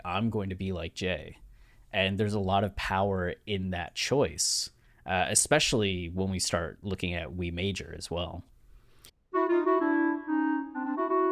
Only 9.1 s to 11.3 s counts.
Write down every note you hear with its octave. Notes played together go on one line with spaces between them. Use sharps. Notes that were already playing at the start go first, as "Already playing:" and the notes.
E4 F#4
D#4 F4
E4 F#4
D4 E4
C#4 D#4
C4 D4
C4 D4
E4 F#4
E4 F#4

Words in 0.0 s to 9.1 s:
I'm going to be like Jay. And there's a lot of power in that choice, uh, especially when we start looking at We Major as well.